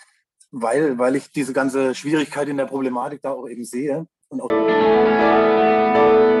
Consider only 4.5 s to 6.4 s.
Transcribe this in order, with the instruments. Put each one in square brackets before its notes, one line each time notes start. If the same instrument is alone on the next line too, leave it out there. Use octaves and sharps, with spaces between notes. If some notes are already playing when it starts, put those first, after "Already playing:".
Already playing: [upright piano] A3 E4 A4 D5
[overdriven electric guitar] D4
[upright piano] A3 [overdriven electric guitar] C#4
[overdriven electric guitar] B3
C#4
[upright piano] E4 A4 D5
[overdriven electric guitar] B3
[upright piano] A3 [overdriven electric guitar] B3
[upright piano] E4 A4 D5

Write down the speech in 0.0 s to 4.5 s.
weil, weil ich diese ganze Schwierigkeit in der Problematik da auch eben sehe und auch